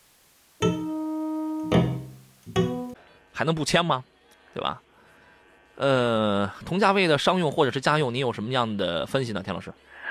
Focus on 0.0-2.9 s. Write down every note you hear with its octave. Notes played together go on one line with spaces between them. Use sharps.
D#4 A4
C2 G2
B3 F#4